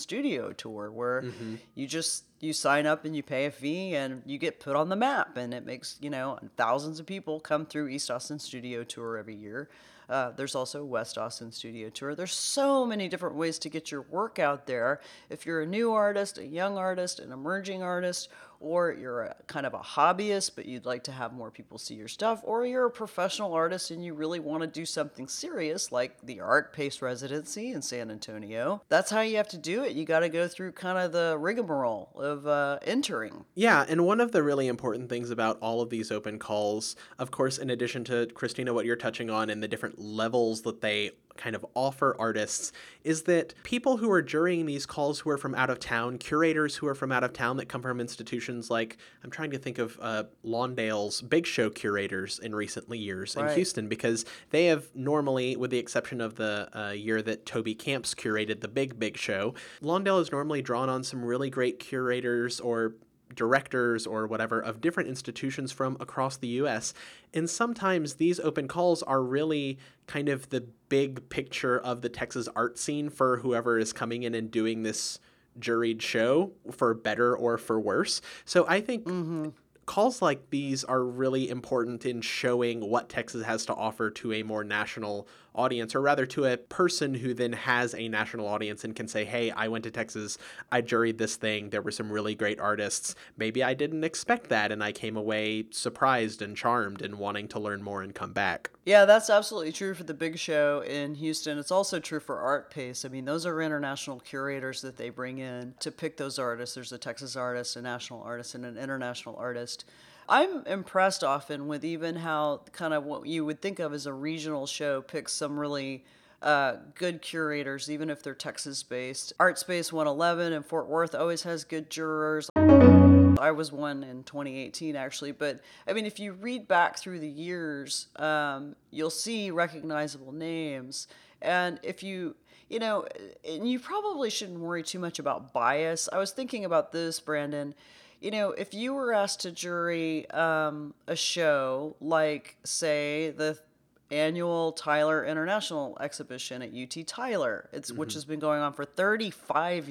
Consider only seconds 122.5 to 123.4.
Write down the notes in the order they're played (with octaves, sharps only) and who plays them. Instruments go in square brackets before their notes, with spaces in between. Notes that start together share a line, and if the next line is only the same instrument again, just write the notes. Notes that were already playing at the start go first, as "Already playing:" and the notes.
[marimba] F#2 [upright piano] D#4
[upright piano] C#4
[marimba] F#3 C#4 [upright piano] B3